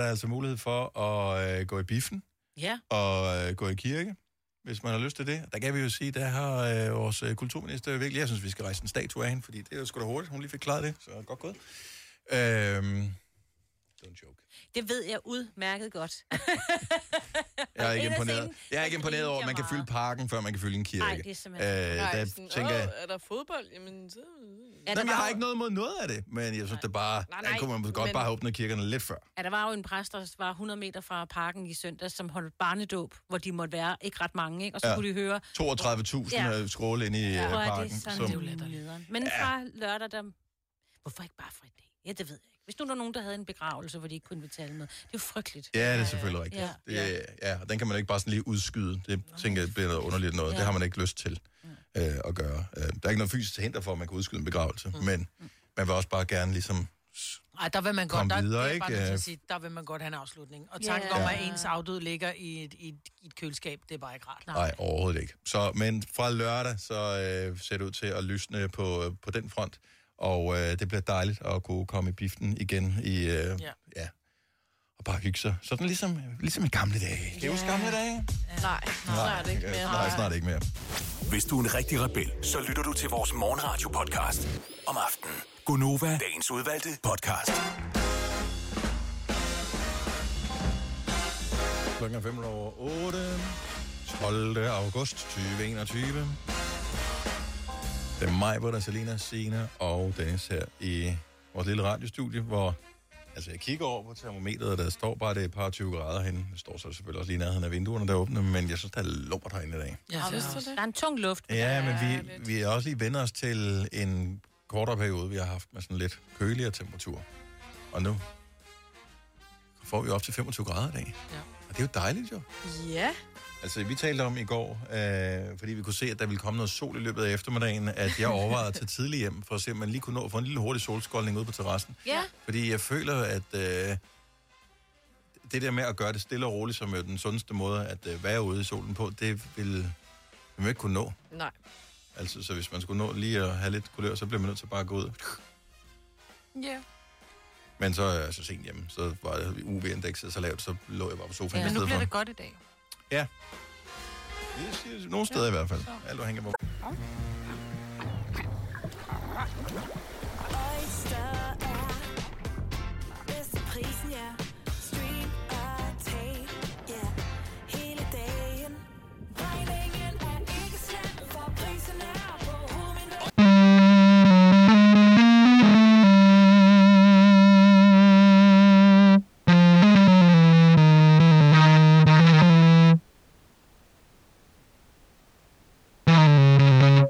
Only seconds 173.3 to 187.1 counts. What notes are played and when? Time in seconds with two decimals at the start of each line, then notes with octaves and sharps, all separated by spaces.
173.39 G#3
173.45 G3
174.25 G3
174.30 F#3
174.52 G3
174.68 A3
174.74 G#3
174.95 G#3
175.17 A#3
175.45 B3
175.63 G#3
175.75 A3
176.03 G3
179.48 F3
179.82 G#3
179.95 G3
180.08 F#3
180.21 F3
180.34 E3
180.77 D#3
181.20 E3
181.31 D#3
181.41 D3
181.52 D#3
182.06 D#3
182.20 E3
182.33 D#3
182.42 F3
182.50 E3
186.07 E3
186.18 D#3
186.27 D3
186.37 C#3
186.59 C#3
186.71 C3
186.80 C#3